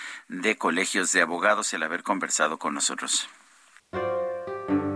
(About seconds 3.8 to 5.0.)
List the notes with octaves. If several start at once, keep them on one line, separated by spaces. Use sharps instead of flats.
F4 F#4 C5 D5
G4
G2 D3